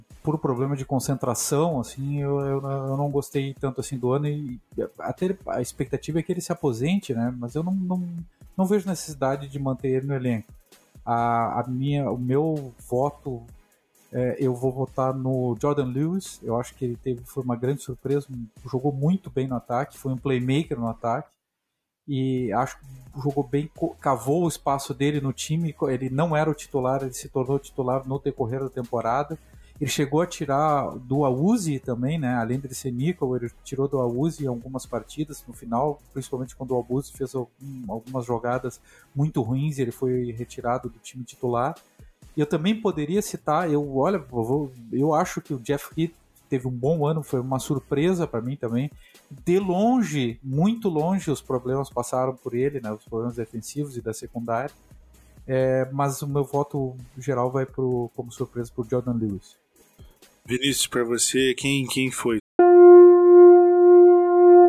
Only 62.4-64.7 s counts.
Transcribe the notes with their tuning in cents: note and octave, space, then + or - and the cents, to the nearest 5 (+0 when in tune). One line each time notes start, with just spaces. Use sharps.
F4 +20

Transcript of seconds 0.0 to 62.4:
puro problema de concentração, assim, eu, eu, eu, não gostei tanto assim do ano e até a expectativa é que ele se aposente, né? Mas eu não, não, não vejo necessidade de manter ele no elenco a, a minha, o meu voto é, eu vou votar no Jordan Lewis. Eu acho que ele teve foi uma grande surpresa, jogou muito bem no ataque, foi um playmaker no ataque e acho que jogou bem, cavou o espaço dele no time. Ele não era o titular, ele se tornou titular no decorrer da temporada. Ele chegou a tirar do Auzi também, né? Além de ser nickel, ele tirou do Auzi em algumas partidas no final, principalmente quando o Auzi fez algumas jogadas muito ruins ele foi retirado do time titular. Eu também poderia citar, eu olha, eu acho que o Jeff Heath teve um bom ano, foi uma surpresa para mim também. De longe, muito longe, os problemas passaram por ele, né? Os problemas defensivos e da secundária. É, mas o meu voto geral vai pro, como surpresa para Jordan Lewis. Vinícius, para você, quem, quem foi?